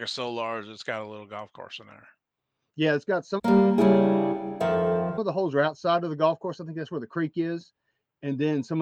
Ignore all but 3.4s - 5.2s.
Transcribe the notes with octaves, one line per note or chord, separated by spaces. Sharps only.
G3 A#3
C#3 G3 D4 E4 G#4
F2 D#3 F3 A4 E5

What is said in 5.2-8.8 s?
of the holes are outside of the golf course. I think that's where the creek is. And then some